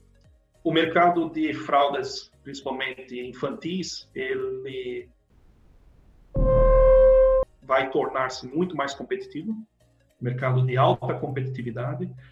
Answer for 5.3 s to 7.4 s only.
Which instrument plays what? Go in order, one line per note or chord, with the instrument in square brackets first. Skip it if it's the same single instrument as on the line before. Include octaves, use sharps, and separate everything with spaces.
[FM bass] D#1 [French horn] C5